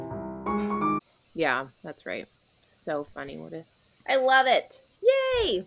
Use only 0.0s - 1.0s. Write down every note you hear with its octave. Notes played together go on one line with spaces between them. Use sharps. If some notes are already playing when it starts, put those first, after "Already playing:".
Already playing: C3 E3
C2
G#3 C#6
C#6
D#3 D6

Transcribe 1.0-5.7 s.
Yeah, that's right. So funny. What a. I love it. Yay!